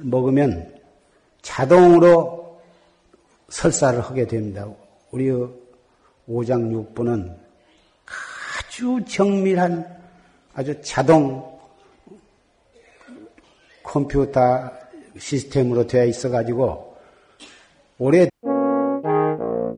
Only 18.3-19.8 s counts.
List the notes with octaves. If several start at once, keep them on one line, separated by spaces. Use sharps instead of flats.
B2 A#3 C#4
D#3 G#4
A#1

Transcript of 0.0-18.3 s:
먹으면 자동으로 설사를 하게 됩니다. 우리 오장육부는 아주 정밀한 아주 자동 컴퓨터 시스템으로 되어 있어 가지고 오래